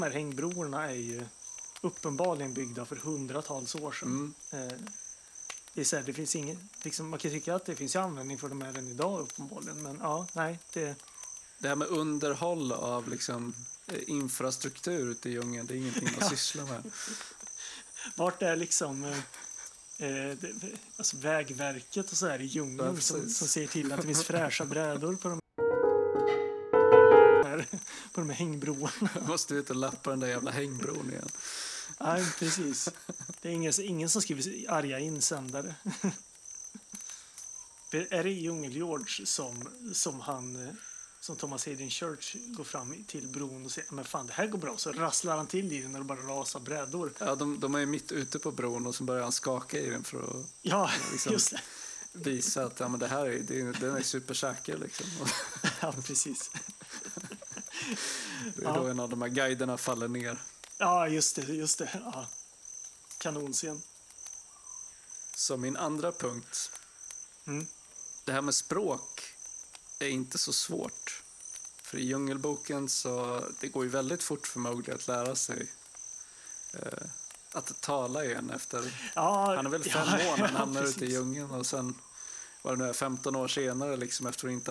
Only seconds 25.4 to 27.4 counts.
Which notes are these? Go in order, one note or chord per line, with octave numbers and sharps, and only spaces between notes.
A#4
B4
G#4 A#4
G#4 A#4
A4 B4
A4 B4
G#4 A#4